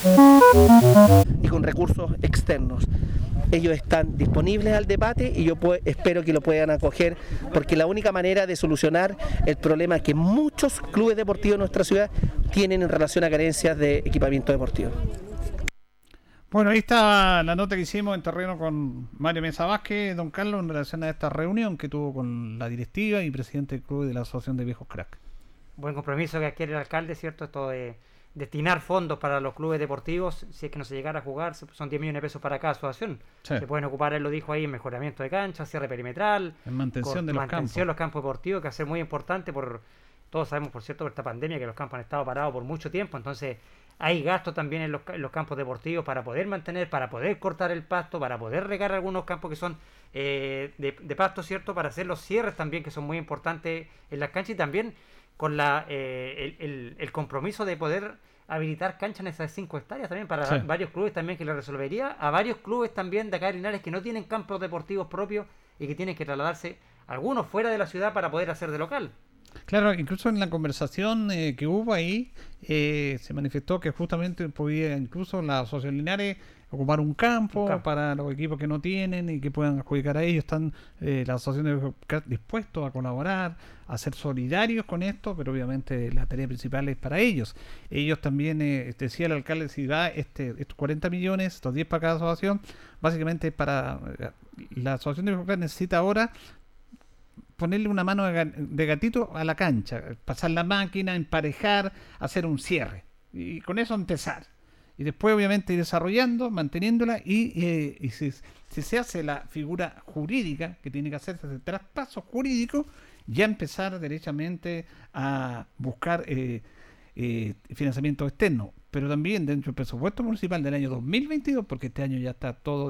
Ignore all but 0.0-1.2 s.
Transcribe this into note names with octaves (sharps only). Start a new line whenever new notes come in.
F#3
C#4
B4
E2
A#3
B2
G#3
G2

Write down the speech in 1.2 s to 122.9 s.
y con recursos externos. Ellos están disponibles al debate y yo espero que lo puedan acoger porque la única manera de solucionar el problema que muchos clubes deportivos en nuestra ciudad tienen en relación a carencias de equipamiento deportivo. Bueno, ahí está la nota que hicimos en terreno con Mario Mesa Vázquez, don Carlos, en relación a esta reunión que tuvo con la directiva y presidente del club de la Asociación de Viejos Crack. Buen compromiso que adquiere el alcalde, ¿cierto? Esto de destinar fondos para los clubes deportivos, si es que no se llegara a jugar, son 10 millones de pesos para cada asociación. Sí. Se pueden ocupar, él lo dijo ahí, en mejoramiento de cancha, cierre perimetral, En mantención de los mantención campos. los campos deportivos, que va a ser muy importante por, todos sabemos, por cierto, por esta pandemia, que los campos han estado parados por mucho tiempo, entonces hay gastos también en los, ca- en los campos deportivos para poder mantener, para poder cortar el pasto, para poder regar algunos campos que son eh, de, de pasto, ¿cierto? Para hacer los cierres también, que son muy importantes en las canchas y también con la eh, el, el- el compromiso de poder habilitar canchas en esas 5 hectáreas también para Sí. varios clubes también que le resolvería a varios clubes también de acá de Linares que no tienen campos deportivos propios y que tienen que trasladarse algunos fuera de la ciudad para poder hacer de local. Claro, incluso en la conversación eh, que hubo ahí, eh, se manifestó que justamente podía incluso la Asociación Linares ocupar un campo, Un campo. para los equipos que no tienen y que puedan adjudicar a ellos. Están eh, la Asociación de Viejos Crack dispuestos a colaborar, a ser solidarios con esto, pero obviamente la tarea principal es para ellos. Ellos también, eh, decía el alcalde, si da este, estos 40 millones, estos 10 para cada asociación, básicamente para... eh, la Asociación de necesita ahora ponerle una mano de, ga- de gatito a la cancha, pasar la máquina, emparejar, hacer un cierre. Y con eso empezar. Y después obviamente ir desarrollando, manteniéndola y, eh, si se hace la figura jurídica que tiene que hacerse ese traspaso jurídico, ya empezar derechamente a buscar eh, eh, financiamiento externo. Pero también dentro del presupuesto municipal del año 2022, porque este año ya está todo